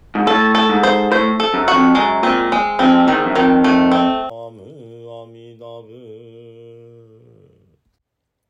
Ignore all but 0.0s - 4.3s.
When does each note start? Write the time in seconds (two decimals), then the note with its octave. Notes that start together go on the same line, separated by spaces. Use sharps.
0.15 G#2
0.26 A2 A4
0.55 A4
0.69 G#2
0.83 C5
1.11 A2 C5
1.40 A4
1.54 F#2
1.68 F#4
1.74 F2
1.95 F#2 G#3
2.23 A#2 C4
2.52 G#3
2.79 F2 C4
3.07 E2 D#3
3.25 F#2
3.35 F2 D#3
3.64 F2 A3
3.92 C4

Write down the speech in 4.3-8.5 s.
ムアミダブ。